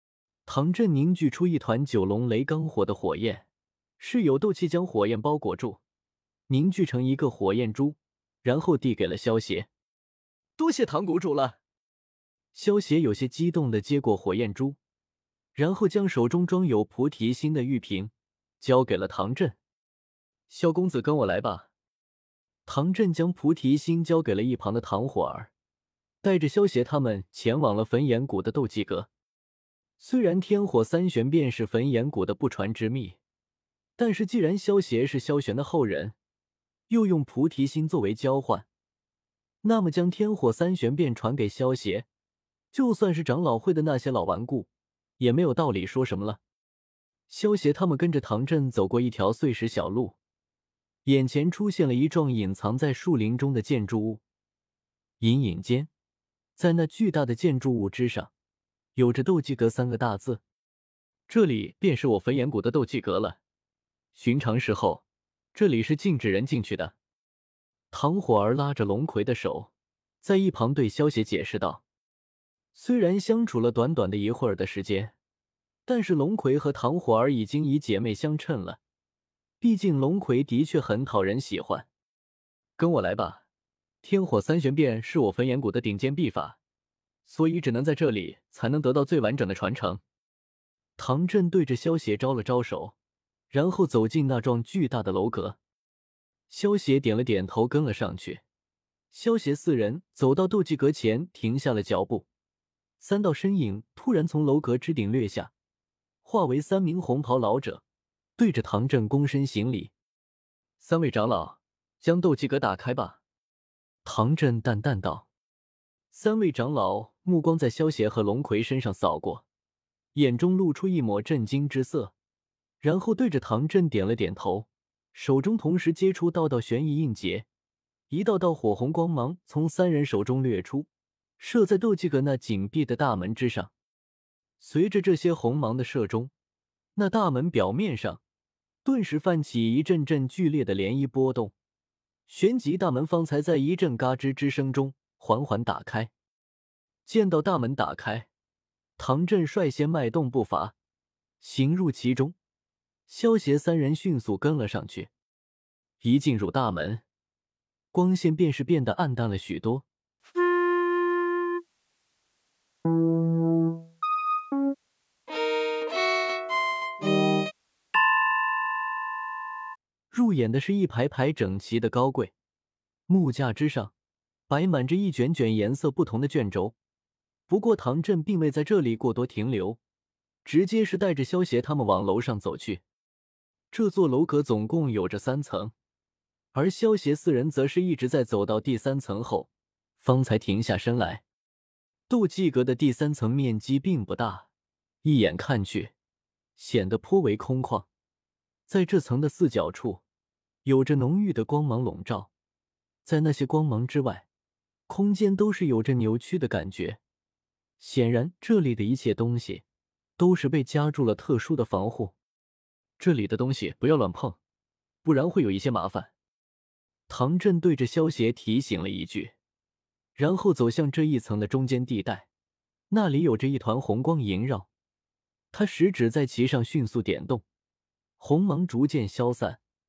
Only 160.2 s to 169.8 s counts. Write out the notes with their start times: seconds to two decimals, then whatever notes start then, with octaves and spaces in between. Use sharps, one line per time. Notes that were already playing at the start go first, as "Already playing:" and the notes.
160.36 F4
162.85 E3
164.02 D#6
164.52 C#4
165.29 D#4 A#4
165.89 F#4 E5
166.50 C6
167.02 D#3 G3 D#5
167.94 A5 B5 C6 A6 E7 F7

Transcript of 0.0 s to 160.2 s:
唐振凝聚出一团九龙雷罡火的火焰，是有斗气将火焰包裹住，凝聚成一个火焰珠，然后递给了萧邪。多谢唐谷主了。萧邪有些激动的接过火焰珠，然后将手中装有菩提心的玉瓶交给了唐振。萧公子，跟我来吧。唐振将菩提心交给了一旁的唐火儿，带着萧协他们前往了焚炎谷的斗技阁。虽然天火三玄变是焚炎谷的不传之秘，但是既然萧协是萧玄的后人，又用菩提心作为交换，那么将天火三玄变传给萧协，就算是长老会的那些老顽固，也没有道理说什么了。萧协他们跟着唐振走过一条碎石小路。眼前出现了一幢隐藏在树林中的建筑物，隐隐间，在那巨大的建筑物之上，有着“斗技阁”三个大字。这里便是我焚炎谷的斗技阁了。寻常时候，这里是禁止人进去的。唐火儿拉着龙葵的手，在一旁对萧邪解释道：“虽然相处了短短的一会儿的时间，但是龙葵和唐火儿已经以姐妹相称了。”毕竟龙葵的确很讨人喜欢，跟我来吧。天火三玄变是我焚炎谷的顶尖秘法，所以只能在这里才能得到最完整的传承。唐振对着萧邪招了招手，然后走进那幢巨大的楼阁。萧邪点了点头，跟了上去。萧邪四人走到斗技阁前，停下了脚步。三道身影突然从楼阁之顶掠下，化为三名红袍老者。对着唐振躬身行礼，三位长老将斗技阁打开吧。唐振淡淡道。三位长老目光在萧邪和龙葵身上扫过，眼中露出一抹震惊之色，然后对着唐振点了点头，手中同时接出道道玄仪印结，一道道火红光芒从三人手中掠出，射在斗技阁那紧闭的大门之上。随着这些红芒的射中，那大门表面上。顿时泛起一阵阵剧烈的涟漪波动，旋即大门方才在一阵嘎吱之声中缓缓打开。见到大门打开，唐振率先迈动步伐，行入其中。萧协三人迅速跟了上去。一进入大门，光线便是变得暗淡了许多。